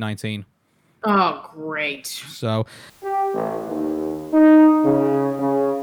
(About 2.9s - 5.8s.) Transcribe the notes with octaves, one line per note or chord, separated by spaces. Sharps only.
G4
A1
D#2
D#4
C#3
C#3